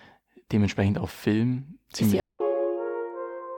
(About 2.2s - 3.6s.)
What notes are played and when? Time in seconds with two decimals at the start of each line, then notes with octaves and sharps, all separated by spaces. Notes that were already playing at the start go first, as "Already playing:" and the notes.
2.40 F4 G#4 C#5
2.78 A#4
3.14 C5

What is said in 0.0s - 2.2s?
Dementsprechend auf Film Ziemlich